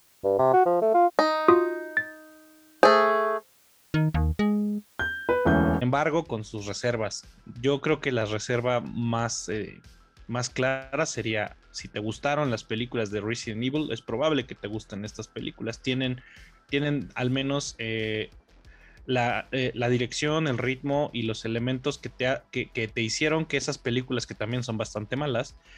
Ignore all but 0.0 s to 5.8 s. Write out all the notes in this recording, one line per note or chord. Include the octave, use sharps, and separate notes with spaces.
G2
C3
F#4
F3
A3
F4
D#4
F4 F#4 D#6
A6
A3 G#4 C5
D#3
D#2
G#3
G6
B4
E1 D2 E3 C#4 G6